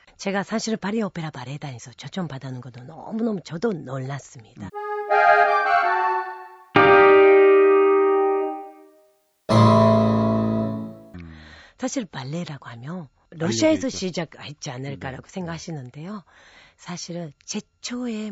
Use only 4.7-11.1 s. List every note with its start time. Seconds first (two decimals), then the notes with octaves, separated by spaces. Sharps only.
4.74 G#4
5.10 G#4 D#5 F5 G5 G#5
5.48 D6 G6
5.65 F5 G5 C#6 E6 F#6
5.83 F#4 A5
6.76 D#4 G4 D5 F5
9.49 A1 C#3 E4 C6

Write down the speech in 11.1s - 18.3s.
음. 사실 발레라고 하면 러시아에서 시작했지 않을까라고 네. 생각하시는데요. 사실은 최초에